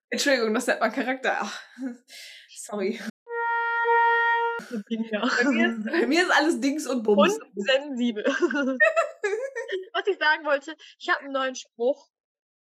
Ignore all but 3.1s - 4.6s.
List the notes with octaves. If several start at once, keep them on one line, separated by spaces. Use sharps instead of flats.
A#4
A#4